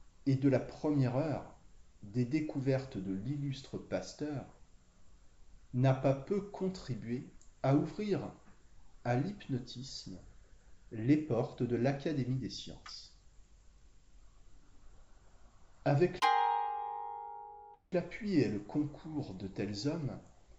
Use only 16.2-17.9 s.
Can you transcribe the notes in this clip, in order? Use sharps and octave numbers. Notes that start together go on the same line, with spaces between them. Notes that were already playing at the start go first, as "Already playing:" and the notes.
G4 G#4 A#4 C6